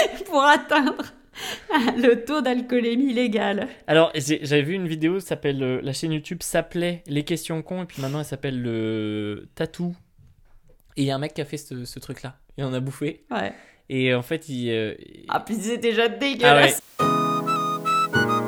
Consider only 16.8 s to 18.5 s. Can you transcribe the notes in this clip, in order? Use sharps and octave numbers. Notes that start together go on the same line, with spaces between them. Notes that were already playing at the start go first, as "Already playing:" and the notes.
C#3 E3 G#3 B3 D#6
E6
D#6
E6
A#2 G#3 D#4 F#6
D#6